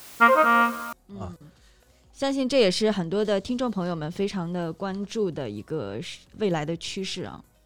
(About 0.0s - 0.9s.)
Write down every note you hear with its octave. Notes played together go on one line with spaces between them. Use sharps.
A#3
C5
D#4
A#3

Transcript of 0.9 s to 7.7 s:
啊嗯，相信这也是很多的听众朋友们非常的关注的一个未来的趋势啊。